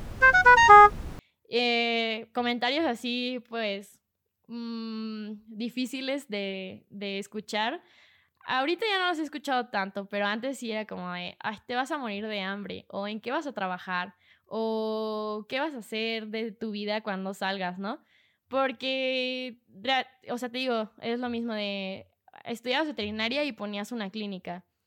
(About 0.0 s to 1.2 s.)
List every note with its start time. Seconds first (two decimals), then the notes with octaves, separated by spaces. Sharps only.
0.22 C5
0.34 F#5
0.45 B4
0.57 A#5
0.69 G#4